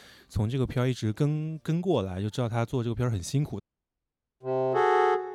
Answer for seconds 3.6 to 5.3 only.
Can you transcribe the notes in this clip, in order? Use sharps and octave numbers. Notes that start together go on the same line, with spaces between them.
C3
F#4 G#4 A4